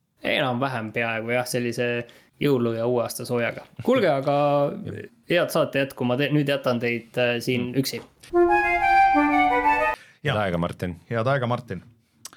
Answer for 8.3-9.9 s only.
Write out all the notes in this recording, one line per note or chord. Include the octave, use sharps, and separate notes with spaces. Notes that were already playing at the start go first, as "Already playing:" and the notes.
F4
G#5
F5
G5
D4
F#5
B4
A5
D#5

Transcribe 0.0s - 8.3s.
enam-vähem peaaegu jah, sellise jõulu ja uue aasta soojaga. kuulge, aga head saate jätku, ma te, nüüd jätan teid äh, siin üksi.